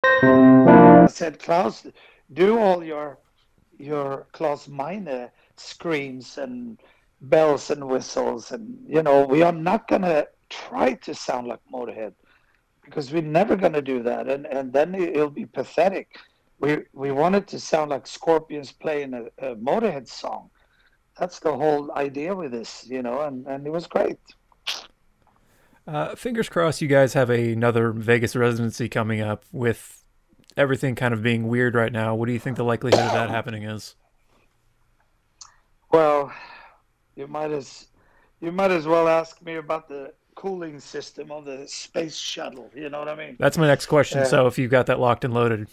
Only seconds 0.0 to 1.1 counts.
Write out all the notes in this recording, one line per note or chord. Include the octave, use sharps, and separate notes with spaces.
C5 A#6
C3
F3 A#3 D4 E4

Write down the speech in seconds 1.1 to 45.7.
said, Klaus, do all your your Klaus Meine screams and bells and whistles, and you know we are not gonna try to sound like Motorhead because we're never gonna do that, and and then it'll be pathetic. We we wanted to sound like Scorpions playing a, a Motorhead song. That's the whole idea with this, you know, and and it was great. Uh, fingers crossed, you guys have a, another Vegas residency coming up with everything kind of being weird right now, what do you think the likelihood of that happening is? Well, you might as you might as well ask me about the cooling system of the space shuttle. You know what I mean? That's my next question. Uh, so if you've got that locked and loaded,